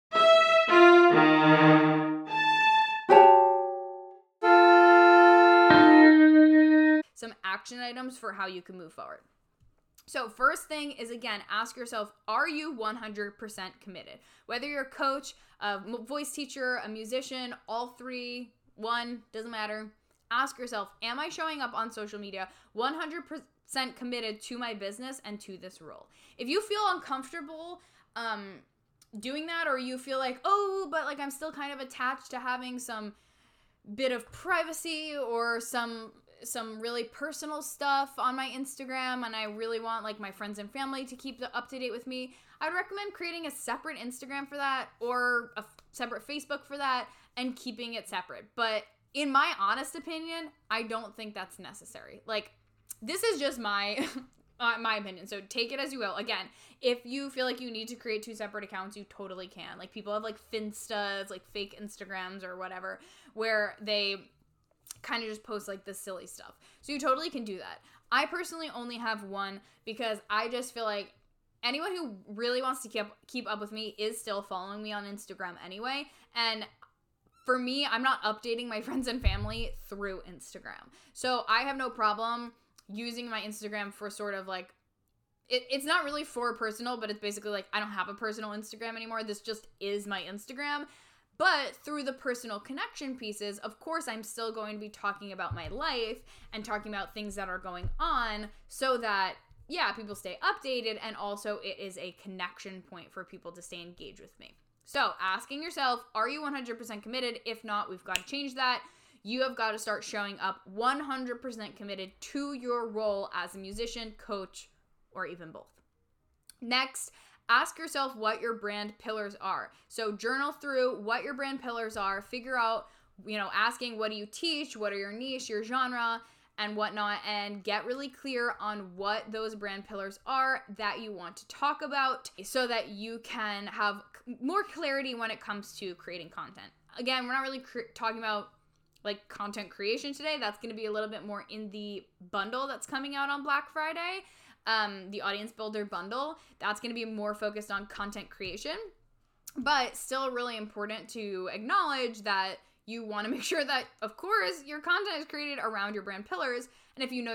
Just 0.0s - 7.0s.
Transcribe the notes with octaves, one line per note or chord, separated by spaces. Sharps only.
E5
F4
D#3
A5
F#4 G4 C#5 A5
F4 A4
D#4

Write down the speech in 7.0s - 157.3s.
some action items for how you can move forward. So, first thing is again, ask yourself are you 100% committed? Whether you're a coach, a voice teacher, a musician, all three, one, doesn't matter. Ask yourself, am I showing up on social media 100% committed to my business and to this role? If you feel uncomfortable um, doing that, or you feel like, oh, but like I'm still kind of attached to having some bit of privacy or some some really personal stuff on my Instagram and I really want like my friends and family to keep up to date with me, I would recommend creating a separate Instagram for that or a f- separate Facebook for that and keeping it separate. But in my honest opinion, I don't think that's necessary. Like this is just my uh, my opinion. So take it as you will. Again, if you feel like you need to create two separate accounts, you totally can. Like people have like Finstas, like fake Instagrams or whatever, where they kind of just post like the silly stuff. So you totally can do that. I personally only have one because I just feel like anyone who really wants to keep keep up with me is still following me on Instagram anyway, and for me, I'm not updating my friends and family through Instagram. So I have no problem using my Instagram for sort of like it, it's not really for personal, but it's basically like I don't have a personal Instagram anymore. This just is my Instagram. But through the personal connection pieces, of course, I'm still going to be talking about my life and talking about things that are going on so that, yeah, people stay updated and also it is a connection point for people to stay engaged with me. So, asking yourself, are you 100% committed? If not, we've got to change that. You have got to start showing up 100% committed to your role as a musician, coach, or even both. Next, ask yourself what your brand pillars are. So journal through what your brand pillars are, figure out, you know, asking what do you teach, what are your niche, your genre, and whatnot, and get really clear on what those brand pillars are that you want to talk about so that you can have more clarity when it comes to creating content. Again, we're not really talking about like content creation today. That's going to be a little bit more in the bundle that's coming out on Black Friday um, the audience builder bundle. That's going to be more focused on content creation, but still really important to acknowledge that you want to make sure that, of course, your content is created around your brand pillars. And if you know